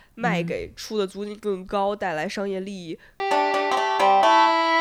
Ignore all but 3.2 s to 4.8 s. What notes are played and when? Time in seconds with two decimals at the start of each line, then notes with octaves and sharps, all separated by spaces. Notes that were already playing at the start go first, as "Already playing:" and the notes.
Already playing: G4
3.31 A3 D4
3.54 A3 D4
3.71 C4
3.77 A3
3.99 G3 C4
4.23 A3 E4